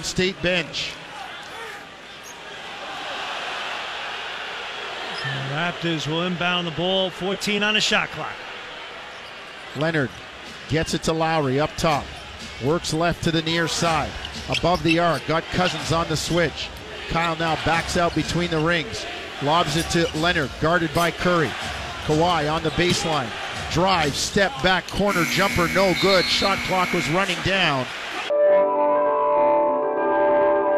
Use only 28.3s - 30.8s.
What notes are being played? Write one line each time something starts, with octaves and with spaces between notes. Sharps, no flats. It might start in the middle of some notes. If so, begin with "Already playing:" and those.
Already playing: E4 A4 D5 E5
G3 B3 D4
A3 D4 B4
C5
A3 D4 B4
F#3 C4 E4
F#3 C4 E4
A4
G4
G3 C4 E4 G4
G4
G3 C4 E4 G4
G3 B3 D4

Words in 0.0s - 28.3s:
State bench. The Raptors will inbound the ball, 14 on the shot clock. Leonard gets it to Lowry up top. Works left to the near side. Above the arc. Got Cousins on the switch. Kyle now backs out between the rings. Lobs it to Leonard, guarded by Curry. Kawhi on the baseline. Drive, step back, corner jumper, no good. Shot clock was running down.